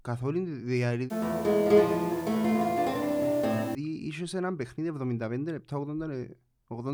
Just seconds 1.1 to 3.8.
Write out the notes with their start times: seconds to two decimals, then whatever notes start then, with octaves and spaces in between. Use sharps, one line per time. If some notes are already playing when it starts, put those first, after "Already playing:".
Already playing: F3 A3
1.22 E2
1.44 E2 G#3
1.66 F3
1.70 G#3
1.77 F3
1.88 E2
2.11 E2
2.27 A3
2.32 E2
2.44 F4
2.55 E2
2.61 F4
2.76 E2 D4
2.86 C4
2.95 E2 D4
3.21 C3
3.43 A2 C4